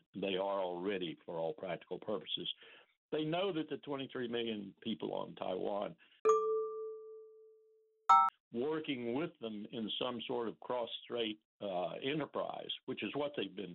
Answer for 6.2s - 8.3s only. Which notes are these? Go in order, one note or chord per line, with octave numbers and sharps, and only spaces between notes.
A4 D6
G5 A#5 D6 E6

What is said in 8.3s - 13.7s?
working with them in some sort of cross-strait uh, enterprise, which is what they've been